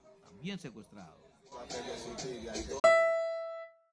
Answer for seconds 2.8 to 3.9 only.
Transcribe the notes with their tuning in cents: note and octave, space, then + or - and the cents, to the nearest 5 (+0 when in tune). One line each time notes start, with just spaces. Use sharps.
E5 +0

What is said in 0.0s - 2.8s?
también secuestrado.